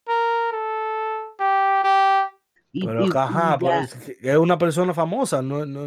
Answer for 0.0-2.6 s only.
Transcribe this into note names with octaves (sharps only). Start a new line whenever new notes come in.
A#4
A4
G4
G4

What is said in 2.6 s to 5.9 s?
Y, pero y- que, ajá, y pero es, que es una persona famosa, no, no,